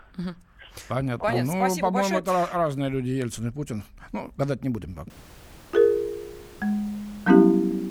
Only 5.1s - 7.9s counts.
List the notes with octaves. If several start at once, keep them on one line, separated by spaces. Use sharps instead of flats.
F4 G#4 A#4
G#3
F#3 G3 B3 C#4 E4 G4